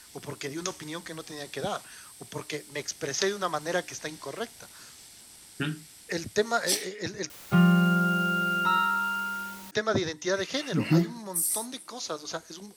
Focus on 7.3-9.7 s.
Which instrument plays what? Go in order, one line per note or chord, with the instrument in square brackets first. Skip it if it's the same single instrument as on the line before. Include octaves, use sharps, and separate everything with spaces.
[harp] F3 G3 [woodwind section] F6
[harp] A#5 E6